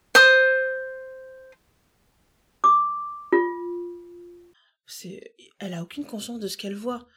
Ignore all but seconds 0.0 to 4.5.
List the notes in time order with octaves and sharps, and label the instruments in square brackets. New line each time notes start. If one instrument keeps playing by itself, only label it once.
[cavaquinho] C5 D#6
[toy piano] D6
F4